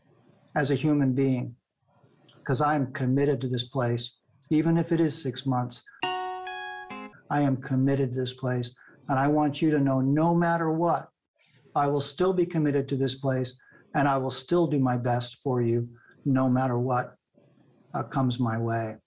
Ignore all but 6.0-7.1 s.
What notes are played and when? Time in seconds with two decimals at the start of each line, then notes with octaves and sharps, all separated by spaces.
6.03 F#4 A#5
6.47 G#5
6.90 G#3 C4